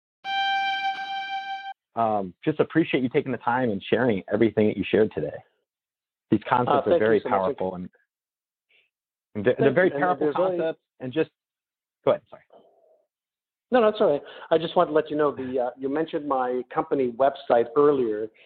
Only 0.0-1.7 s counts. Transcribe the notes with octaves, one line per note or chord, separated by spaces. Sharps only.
G5
G5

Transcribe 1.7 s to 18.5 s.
um, just appreciate you taking the time and sharing everything that you shared today. These concepts uh, are very so powerful and, and they're, they're, very powerful concepts. And just go ahead. Sorry. No, that's all right. I just wanted to let you know the uh, you mentioned my company website earlier,